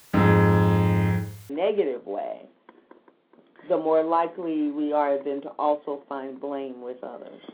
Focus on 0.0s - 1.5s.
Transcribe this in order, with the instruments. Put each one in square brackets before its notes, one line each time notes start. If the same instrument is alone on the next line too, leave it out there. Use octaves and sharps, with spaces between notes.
[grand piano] F2 G#2